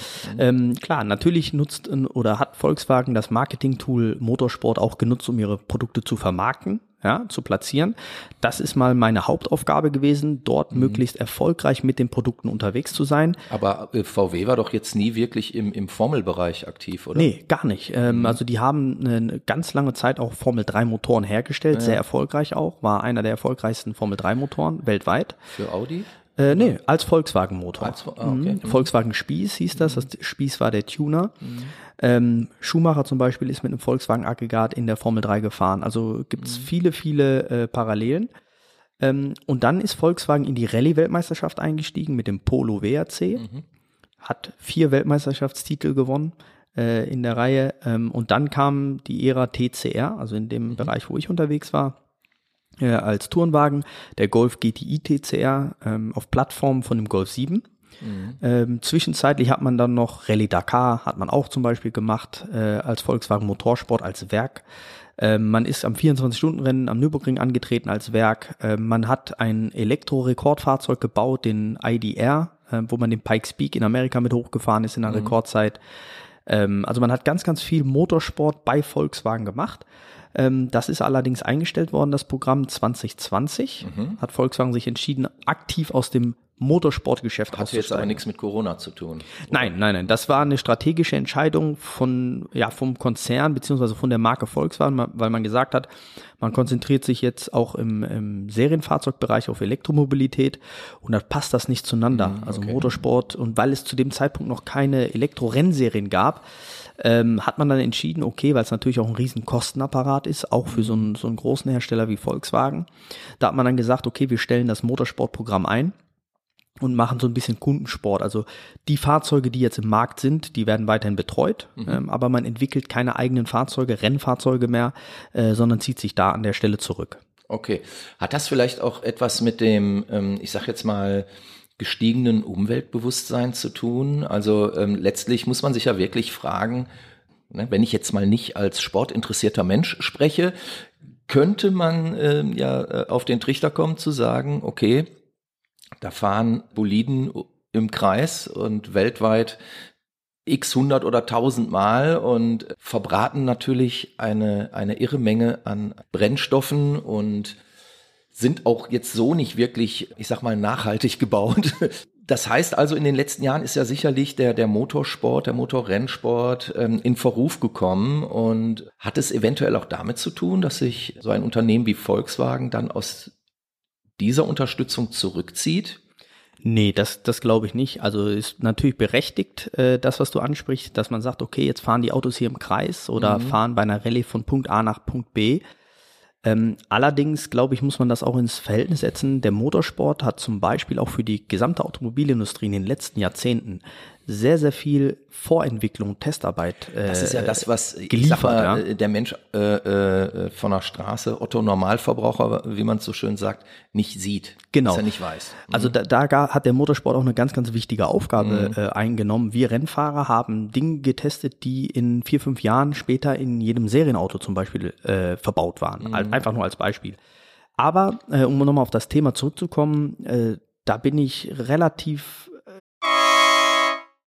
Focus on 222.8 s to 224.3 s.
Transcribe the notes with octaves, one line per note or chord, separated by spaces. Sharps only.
C#4 E4 C#5 D#5 C6 C#6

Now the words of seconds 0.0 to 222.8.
Ähm, klar, natürlich nutzt oder hat Volkswagen das Marketing-Tool Motorsport auch genutzt, um ihre Produkte zu vermarkten. Ja, zu platzieren. Das ist mal meine Hauptaufgabe gewesen, dort mhm. möglichst erfolgreich mit den Produkten unterwegs zu sein. Aber äh, VW war doch jetzt nie wirklich im, im Formelbereich aktiv, oder? Nee, gar nicht. Ähm, mhm. Also die haben eine ganz lange Zeit auch Formel 3 Motoren hergestellt, ja. sehr erfolgreich auch, war einer der erfolgreichsten Formel 3 Motoren weltweit. Für Audi? Äh, nee, als Volkswagen-Motor. Als, ah, okay. mhm. Volkswagen Spieß hieß das. Das Spieß war der Tuner. Mhm. Ähm, Schumacher zum Beispiel ist mit einem Volkswagen-Aggregat in der Formel 3 gefahren. Also gibt's mhm. viele, viele äh, Parallelen. Ähm, und dann ist Volkswagen in die Rallye-Weltmeisterschaft eingestiegen mit dem Polo WRC. Mhm. Hat vier Weltmeisterschaftstitel gewonnen äh, in der Reihe. Ähm, und dann kam die Ära TCR, also in dem mhm. Bereich, wo ich unterwegs war äh, als Tourenwagen, der Golf GTI TCR ähm, auf Plattform von dem Golf 7. Mhm. Ähm, zwischenzeitlich hat man dann noch Rallye Dakar, hat man auch zum Beispiel gemacht, äh, als Volkswagen Motorsport, als Werk. Ähm, man ist am 24-Stunden-Rennen am Nürburgring angetreten als Werk. Ähm, man hat ein Elektro-Rekordfahrzeug gebaut, den IDR, äh, wo man den Pikes Peak in Amerika mit hochgefahren ist in einer mhm. Rekordzeit. Ähm, also man hat ganz, ganz viel Motorsport bei Volkswagen gemacht. Ähm, das ist allerdings eingestellt worden, das Programm 2020. Mhm. Hat Volkswagen sich entschieden, aktiv aus dem Motorsportgeschäft Hat jetzt aber nichts mit Corona zu tun. Oder? Nein, nein, nein. Das war eine strategische Entscheidung von, ja, vom Konzern beziehungsweise von der Marke Volkswagen, weil man gesagt hat, man konzentriert sich jetzt auch im, im Serienfahrzeugbereich auf Elektromobilität und da passt das nicht zueinander. Mhm, also Motorsport und weil es zu dem Zeitpunkt noch keine Elektrorennserien gab, ähm, hat man dann entschieden, okay, weil es natürlich auch ein riesen Kostenapparat ist, auch für so einen, so einen großen Hersteller wie Volkswagen. Da hat man dann gesagt, okay, wir stellen das Motorsportprogramm ein und machen so ein bisschen Kundensport. Also die Fahrzeuge, die jetzt im Markt sind, die werden weiterhin betreut, mhm. ähm, aber man entwickelt keine eigenen Fahrzeuge, Rennfahrzeuge mehr, äh, sondern zieht sich da an der Stelle zurück. Okay. Hat das vielleicht auch etwas mit dem, ähm, ich sag jetzt mal, gestiegenen Umweltbewusstsein zu tun? Also ähm, letztlich muss man sich ja wirklich fragen, ne, wenn ich jetzt mal nicht als sportinteressierter Mensch spreche, könnte man ähm, ja äh, auf den Trichter kommen zu sagen, okay, da fahren Boliden im Kreis und weltweit x hundert oder tausend Mal und verbraten natürlich eine, eine irre Menge an Brennstoffen und sind auch jetzt so nicht wirklich, ich sag mal, nachhaltig gebaut. Das heißt also, in den letzten Jahren ist ja sicherlich der, der Motorsport, der Motorrennsport ähm, in Verruf gekommen und hat es eventuell auch damit zu tun, dass sich so ein Unternehmen wie Volkswagen dann aus dieser Unterstützung zurückzieht? Nee, das, das glaube ich nicht. Also ist natürlich berechtigt, äh, das, was du ansprichst, dass man sagt, okay, jetzt fahren die Autos hier im Kreis oder mhm. fahren bei einer Rallye von Punkt A nach Punkt B. Ähm, allerdings, glaube ich, muss man das auch ins Verhältnis setzen. Der Motorsport hat zum Beispiel auch für die gesamte Automobilindustrie in den letzten Jahrzehnten sehr, sehr viel Vorentwicklung, Testarbeit. Äh, das ist ja das, was geliefert, mal, ja. Äh, der Mensch äh, äh, von der Straße, Otto Normalverbraucher, wie man so schön sagt, nicht sieht. Genau. Dass er nicht weiß. Mhm. Also da, da hat der Motorsport auch eine ganz, ganz wichtige Aufgabe mhm. äh, eingenommen. Wir Rennfahrer haben Dinge getestet, die in vier, fünf Jahren später in jedem Serienauto zum Beispiel äh, verbaut waren. Mhm. Einfach nur als Beispiel. Aber äh, um nochmal auf das Thema zurückzukommen, äh, da bin ich relativ